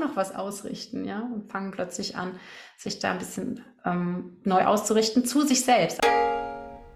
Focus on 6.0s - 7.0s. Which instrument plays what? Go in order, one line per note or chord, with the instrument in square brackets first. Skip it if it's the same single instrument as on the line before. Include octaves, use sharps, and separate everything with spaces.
[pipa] A#3 C#4 G#4 A#4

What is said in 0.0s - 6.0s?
noch was ausrichten, ja, und fangen plötzlich an, sich da ein bisschen ähm, neu auszurichten zu sich selbst.